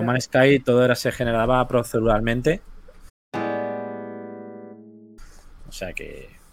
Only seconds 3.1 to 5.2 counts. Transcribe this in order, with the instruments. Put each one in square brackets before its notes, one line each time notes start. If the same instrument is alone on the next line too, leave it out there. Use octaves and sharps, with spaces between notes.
[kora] A2 G#3 D5 [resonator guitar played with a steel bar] G3 B3